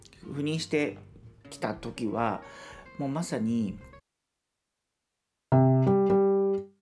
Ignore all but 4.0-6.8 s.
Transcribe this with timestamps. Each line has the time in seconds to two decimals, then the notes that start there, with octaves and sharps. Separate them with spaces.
5.52 C3
5.86 G3
6.10 G3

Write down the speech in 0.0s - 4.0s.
赴任してきた時はもうまさに